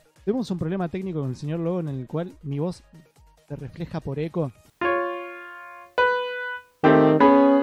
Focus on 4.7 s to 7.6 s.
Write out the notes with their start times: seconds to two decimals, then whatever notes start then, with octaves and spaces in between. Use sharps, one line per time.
4.81 F4 C#5
5.98 B4
6.84 D#3 A3 C4 G4
7.20 B3 C#4 G#4 B5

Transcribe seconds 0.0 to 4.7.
Tuvimos un problema técnico con el señor Lobo en el cual mi voz se refleja por eco.